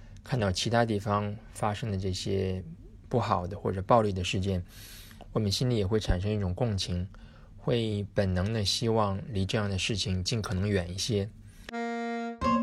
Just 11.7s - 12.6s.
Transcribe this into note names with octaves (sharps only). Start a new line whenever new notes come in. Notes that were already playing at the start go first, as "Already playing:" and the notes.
A#3
A#3 B3 C5 C#5